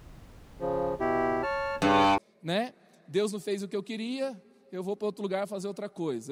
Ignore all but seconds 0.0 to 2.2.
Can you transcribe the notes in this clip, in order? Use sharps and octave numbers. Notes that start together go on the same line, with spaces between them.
C#3 F3
B2 E4 G4
C#5 A5 F6
G2 C#3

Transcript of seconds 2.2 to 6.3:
né? Deus não fez o que eu queria, eu vou para outro lugar fazer outra coisa.